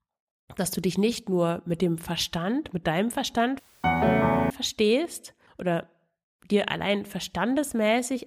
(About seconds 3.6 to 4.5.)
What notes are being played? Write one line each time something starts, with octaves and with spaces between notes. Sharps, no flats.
E2 F#5
C#3 F#3 A3
E2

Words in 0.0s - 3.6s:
Dass du dich nicht nur mit dem Verstand, mit deinem Verstand